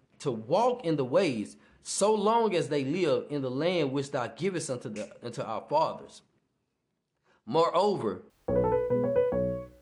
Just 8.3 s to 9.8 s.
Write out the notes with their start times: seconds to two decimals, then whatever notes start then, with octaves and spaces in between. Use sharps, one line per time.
8.48 B1 C#5
8.56 B4
8.64 A4
8.72 B4
8.90 B2 G#3 B4
9.04 C#5
9.16 B4
9.32 B1 C#5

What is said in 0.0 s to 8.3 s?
to walk in the ways, so long as they live in the land which thou givest unto the unto our fathers. Moreover,